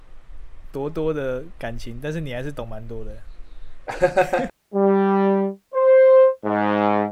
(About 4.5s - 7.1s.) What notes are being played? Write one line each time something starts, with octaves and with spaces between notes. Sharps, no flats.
G3
C5
G#2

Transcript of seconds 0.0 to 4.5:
多多的感情，但是你还是懂蛮多的。